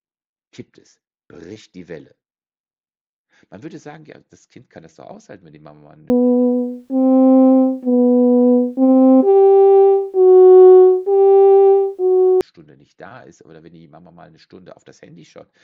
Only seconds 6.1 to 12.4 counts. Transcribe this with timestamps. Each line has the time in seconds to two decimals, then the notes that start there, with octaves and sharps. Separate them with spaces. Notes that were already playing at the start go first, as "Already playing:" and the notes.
Already playing: B3
6.92 C4
7.85 B3
8.78 C4
9.23 G4
10.16 F#4
11.08 G4
12.00 F#4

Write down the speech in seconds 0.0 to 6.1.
kippt es, bricht die Welle. Man würde sagen, ja, das Kind kann das doch aushalten, wenn die Mama mal eine